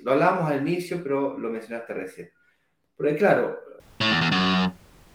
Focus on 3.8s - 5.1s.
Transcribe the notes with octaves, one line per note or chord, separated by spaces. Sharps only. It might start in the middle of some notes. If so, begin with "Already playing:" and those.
A2
E2
E2
F#2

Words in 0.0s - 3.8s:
Lo hablábamos al inicio, pero lo mencionaste recién. Pero claro,